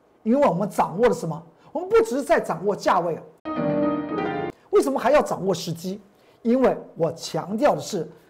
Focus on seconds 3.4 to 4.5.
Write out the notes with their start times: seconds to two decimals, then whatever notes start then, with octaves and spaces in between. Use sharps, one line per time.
3.45 D#4
3.56 C3 D#3 G3 A#3 D4
3.70 D4
3.83 D#4
4.09 D3 F3 G#3 D#4
4.18 G4
4.25 F4